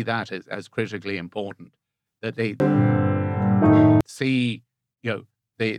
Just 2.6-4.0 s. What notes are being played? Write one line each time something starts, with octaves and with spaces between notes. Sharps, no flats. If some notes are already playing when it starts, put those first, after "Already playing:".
Already playing: D3 G3 C4
G2 A#2
G2 A#2
F#2 A2 D#3 A3 D#4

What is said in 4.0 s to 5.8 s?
see, you know, the